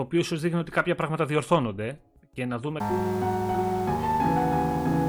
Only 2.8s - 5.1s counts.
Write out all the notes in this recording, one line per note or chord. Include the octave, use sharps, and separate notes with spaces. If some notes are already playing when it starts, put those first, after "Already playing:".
Already playing: G#2 A5
F#3
G#2 F#5
F#5
F#3
D#2 G#5
A5
C#3 E3 G#5
F#5
D#2 G#5
C#3 E3 G#5